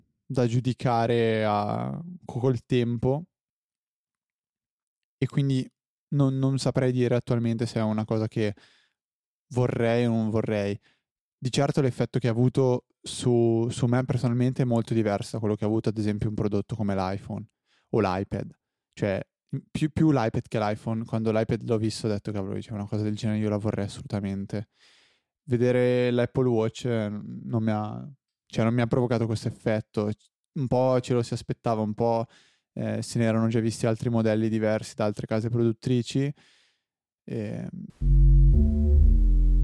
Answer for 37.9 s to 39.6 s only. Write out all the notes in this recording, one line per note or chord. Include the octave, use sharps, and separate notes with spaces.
F#1
D2
F1